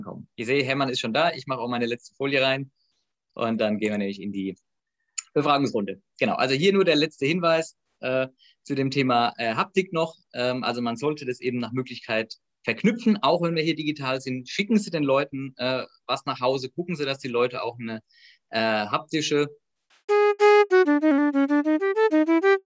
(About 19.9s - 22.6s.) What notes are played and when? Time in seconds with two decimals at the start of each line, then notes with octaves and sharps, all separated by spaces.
20.09 G#4
20.40 G#4
20.71 F#4
20.86 D4
21.02 D#4
21.11 C#4
21.18 D4
21.33 C#4
21.49 D4
21.65 D#4
21.80 G4
21.95 A4
22.11 D#4
22.27 E4
22.42 G4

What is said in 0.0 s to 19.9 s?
kommen. Ich sehe, Hermann ist schon da. Ich mache auch meine letzte Folie rein. Und dann gehen wir nämlich in die Befragungsrunde. Genau, also hier nur der letzte Hinweis äh, zu dem Thema äh, Haptik noch. Ähm, also man sollte das eben nach Möglichkeit verknüpfen, auch wenn wir hier digital sind. Schicken Sie den Leuten äh, was nach Hause, gucken Sie, dass die Leute auch eine äh, haptische